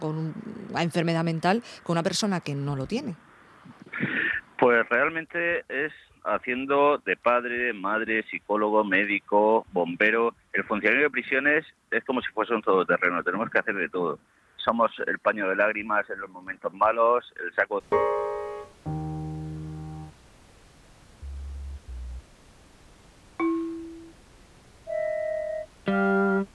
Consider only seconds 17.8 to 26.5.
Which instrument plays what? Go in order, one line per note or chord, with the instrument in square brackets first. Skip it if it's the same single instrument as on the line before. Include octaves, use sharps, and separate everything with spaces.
[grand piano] G#4 A#4 C5 D5 A#5 C#6
D#2
[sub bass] C#2
B1
[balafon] E4
[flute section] D#5 E5
[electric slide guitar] G3 [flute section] G4 F5 F6